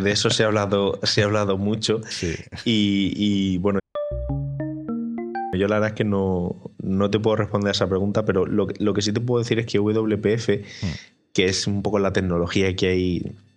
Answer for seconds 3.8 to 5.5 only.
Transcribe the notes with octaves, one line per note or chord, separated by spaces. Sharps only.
D5
B1
C#3
D#4
A#3
F4
G5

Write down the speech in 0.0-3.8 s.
de eso se ha hablado, se ha hablado mucho. Y, bueno,